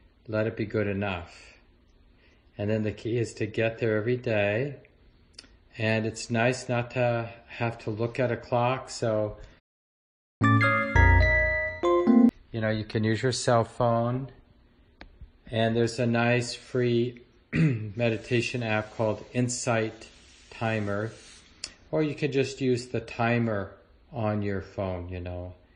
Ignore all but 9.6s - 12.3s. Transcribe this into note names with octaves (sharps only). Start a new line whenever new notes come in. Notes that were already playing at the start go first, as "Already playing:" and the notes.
A2 A3 C#4 D6 A6
C#5 D#6 F6 G#6 C7
A#1 F2 A#5 G#6 B6
D#5 B6
F4 C5 C6
A3 A#3 C4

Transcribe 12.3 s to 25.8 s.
you know, you can use your cell phone. And there's a nice free meditation app called Insight Timer. Or you can just use the timer on your phone, you know